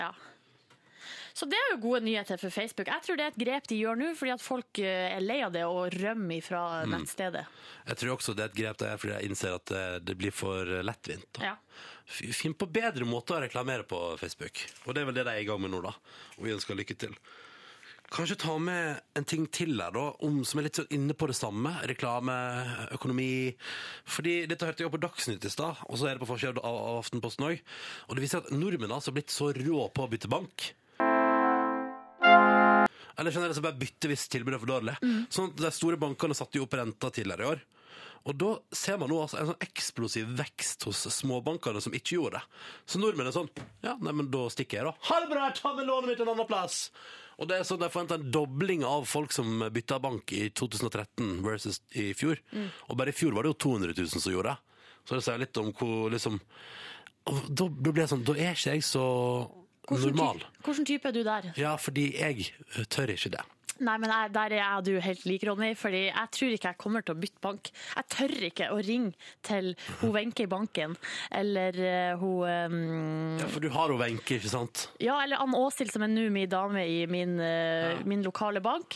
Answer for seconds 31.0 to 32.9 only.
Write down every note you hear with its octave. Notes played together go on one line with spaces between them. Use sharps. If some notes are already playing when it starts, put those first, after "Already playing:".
Already playing: A3 C4 E4
F#5
G#3 C4 F4 F5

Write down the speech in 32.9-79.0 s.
Eller generelt så bare bytte hvis tilbudet er for dårlig. Sånn at De store bankene satte jo opp renta tidligere i år. Og da ser man nå altså en sånn eksplosiv vekst hos småbankene som ikke gjorde det. Så nordmenn er sånn Ja, nei, men da stikker jeg, da. Ha det bra, Ta med lånet mitt en annen plass! Og det er sånn, De forventer en dobling av folk som bytta bank i 2013 versus i fjor. Og bare i fjor var det jo 200 000 som gjorde det. Så det sier litt om hvor liksom da, da blir det sånn, da er ikke jeg så Hvordan normal. ty- Hvordan type er du der? Ja, fordi jeg tør ikke det. Nei, men jeg, Der er jeg og du helt lik, Ronny. fordi jeg tror ikke jeg kommer til å bytte bank. Jeg tør ikke å ringe til hun Wenche i banken, eller uh, hun um... Ja, For du har hun Wenche, ikke sant? Ja, eller Ann Åshild, som er nå min dame i min, eh, min lokale bank.